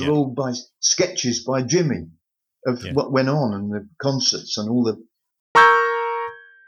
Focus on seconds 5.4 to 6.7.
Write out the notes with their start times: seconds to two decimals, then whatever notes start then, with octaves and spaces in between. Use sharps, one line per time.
5.55 A#4 A#5 C#6 E6 G6 G#6